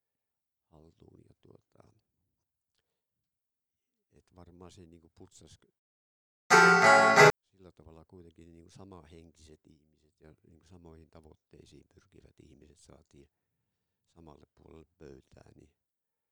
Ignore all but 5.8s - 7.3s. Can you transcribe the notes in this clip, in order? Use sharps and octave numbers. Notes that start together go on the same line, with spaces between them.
F3 F#4 G4 A4 B5
A2 C#4 B5
C3 D#3 D4 E4 G#4 B4